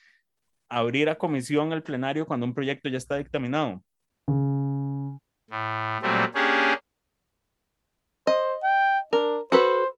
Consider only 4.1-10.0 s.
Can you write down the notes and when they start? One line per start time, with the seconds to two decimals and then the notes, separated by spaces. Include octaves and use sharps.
4.28 C#3
5.50 A2
6.02 A#2 F#3 G3 A3 C4
6.35 A#3 C#4 D4 G4 G#4
8.27 C5 D#5
8.63 G5
9.13 D4 A#4
9.52 F#4 A4 B4 C5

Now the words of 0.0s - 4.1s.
abrir a comisión el plenario cuando un proyecto ya está dictaminado.